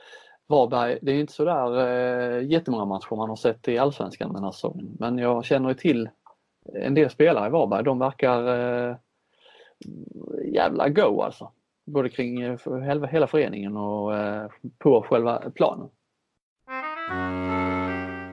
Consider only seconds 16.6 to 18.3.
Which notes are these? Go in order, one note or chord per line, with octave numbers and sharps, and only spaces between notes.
C4
D#4
E4
F#2 F#4
A4
A4
G4
G4